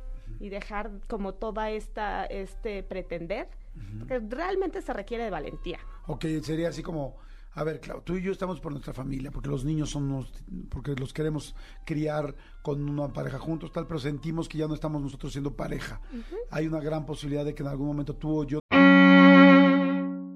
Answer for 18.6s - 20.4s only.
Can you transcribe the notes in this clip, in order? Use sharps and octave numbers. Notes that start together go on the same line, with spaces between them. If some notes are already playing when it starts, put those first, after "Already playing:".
F#3 C#4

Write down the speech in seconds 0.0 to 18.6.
y dejar como toda esta este pretender, porque realmente se requiere de valentía. Ok, sería así como, a ver, Clau, tú y yo estamos por nuestra familia, porque los niños son los, porque los queremos criar con una pareja juntos, tal, pero sentimos que ya no estamos nosotros siendo pareja. Hay una gran posibilidad de que en algún momento tú o yo